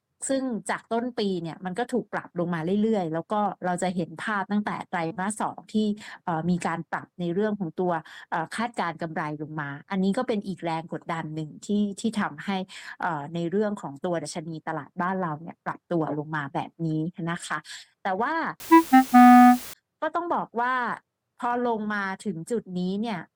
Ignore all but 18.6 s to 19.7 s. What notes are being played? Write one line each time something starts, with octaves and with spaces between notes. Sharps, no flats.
E4
C4
B3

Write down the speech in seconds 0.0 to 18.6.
ซึ่งจากต้นปีเนี่ยมันก็ถูกปรับลงมาเรื่อยๆ แล้วก็เราจะเห็นภาพตั้งแต่ไตรมาสสองที่มีการปรับในเรื่องของตัวคาดการกำไรลงมา อันนี้ก็เป็นอีกแรงกดดันหนึ่งที่ที่ทำให้ในเรื่องของตัวดัชนีตลาดบ้านเราเนี่ยปรับตัวลงมาแบบนี้นะคะแต่ว่า